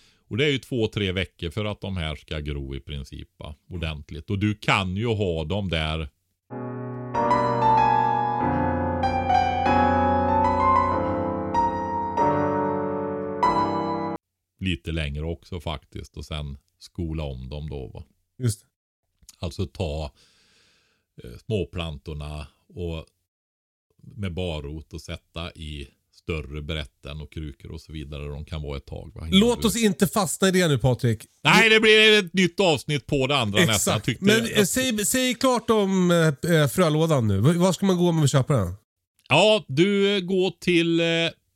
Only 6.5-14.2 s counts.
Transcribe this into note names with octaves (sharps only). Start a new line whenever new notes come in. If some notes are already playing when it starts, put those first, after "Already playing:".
Already playing: B2 G#3 C#4
B2 G3 A#3 D4 A#5
B5
A5
G#5
F2 D3 F#3 B3
G5
F#5
G5
F2 C#3 F#3 B3 G#5
A5
B5
C6
B5
G2 E3 A3 C4
A#5
G2 D3 F#3 A3 D4 A#5
G2 E3 G3 A#3 B5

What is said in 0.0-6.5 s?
och det är ju två, tre veckor för att de här ska gro i princip va? ordentligt. Och du kan ju ha dem där